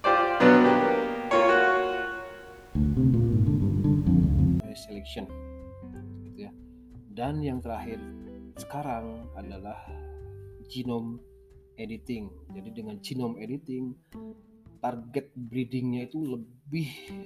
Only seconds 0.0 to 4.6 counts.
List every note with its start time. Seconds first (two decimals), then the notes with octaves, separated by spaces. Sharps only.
0.04 F4 G4 C5 D5
0.40 B2 F#3 B3 D4
0.64 A#3 G4
1.31 A#3 F4 C#5
1.49 F#4
2.75 D2
2.97 C3
3.14 A#2
3.32 G#2
3.47 D3
3.62 G2
3.84 D3
4.06 F2
4.23 C#2
4.39 F2